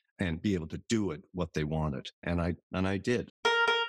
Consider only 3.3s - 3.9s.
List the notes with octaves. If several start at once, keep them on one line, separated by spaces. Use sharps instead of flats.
A#4
A#4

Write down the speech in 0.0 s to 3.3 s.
and be able to do it what they wanted. And I, and I did.